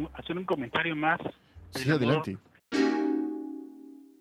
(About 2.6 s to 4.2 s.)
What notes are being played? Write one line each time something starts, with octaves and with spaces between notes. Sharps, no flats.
A#3 C#4 D#4 F#4 G4 G#5